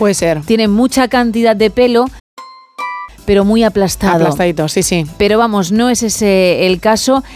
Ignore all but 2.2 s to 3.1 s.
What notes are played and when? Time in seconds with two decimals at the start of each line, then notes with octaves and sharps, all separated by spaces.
2.38 C6
2.78 B5 D6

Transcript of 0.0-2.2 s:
Puede ser. Tiene mucha cantidad de pelo,